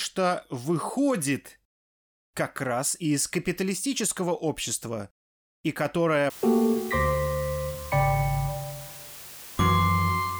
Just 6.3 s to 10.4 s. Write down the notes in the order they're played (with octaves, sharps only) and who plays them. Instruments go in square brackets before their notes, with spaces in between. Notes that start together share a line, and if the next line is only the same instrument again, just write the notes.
[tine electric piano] A3 A#3 F#4 G4 A4
D2 C5 C6 D6 A#6 B6
G#1 C#3 D5 G5 B5 C#7
[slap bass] F#2 [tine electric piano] E3 F3 F#4 [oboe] C6 [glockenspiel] D6